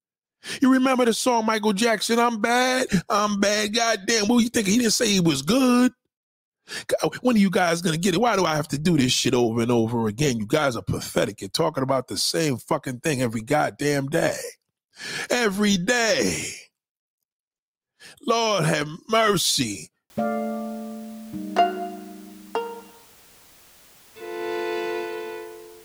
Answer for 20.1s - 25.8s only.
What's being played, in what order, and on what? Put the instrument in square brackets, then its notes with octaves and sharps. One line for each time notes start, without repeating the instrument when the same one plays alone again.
[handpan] A3 D5 F5
G3 D#4
[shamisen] F#4 F5
A#4
[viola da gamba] F4 A4 B4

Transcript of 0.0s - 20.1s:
You remember the song Michael Jackson, I'm bad, I'm bad. God damn, what you think? He didn't say he was good. When are you guys gonna get it? Why do I have to do this shit over and over again? You guys are pathetic. You're talking about the same fucking thing every goddamn day. Every day. Lord have mercy.